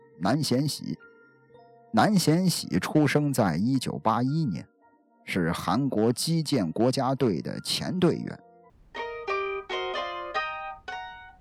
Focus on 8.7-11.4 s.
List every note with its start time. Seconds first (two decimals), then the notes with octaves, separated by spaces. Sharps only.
8.95 A#4 C#5 D#5 A#5
9.28 G4 B4 D#5 D6
9.70 F#4 A#4 C5 D#5
9.94 F4 C5 D5 D#5
10.34 D#5 G5 A#5 D#6
10.88 F#5 A#5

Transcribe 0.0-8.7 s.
南贤喜。南贤喜出生在一九八一年，是韩国击剑国家队的前队员。